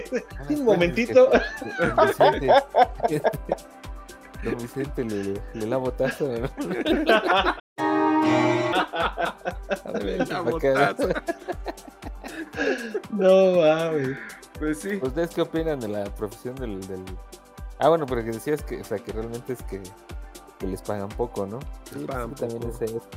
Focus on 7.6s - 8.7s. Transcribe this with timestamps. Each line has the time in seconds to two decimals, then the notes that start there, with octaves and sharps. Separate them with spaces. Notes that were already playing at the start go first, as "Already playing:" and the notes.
7.78 A2 D#4 G4 G#5 A#5
8.22 B2 A3 C#4 E4 F4 G4